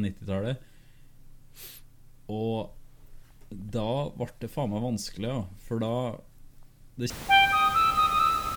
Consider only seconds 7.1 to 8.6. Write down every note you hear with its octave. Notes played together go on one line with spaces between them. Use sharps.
G5
D#6
E6
D#6
D#6
E6